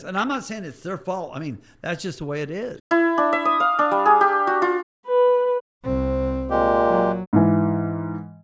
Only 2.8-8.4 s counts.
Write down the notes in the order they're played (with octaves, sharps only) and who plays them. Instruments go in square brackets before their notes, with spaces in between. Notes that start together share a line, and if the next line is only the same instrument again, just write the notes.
[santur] E4
D4
E5
D#6
F5
D4
G3
G#4
G4
F#4
F4
[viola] B4
[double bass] C2 C4
[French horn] A#2 [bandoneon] G#3 G4
[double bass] F#3
[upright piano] G#2 E3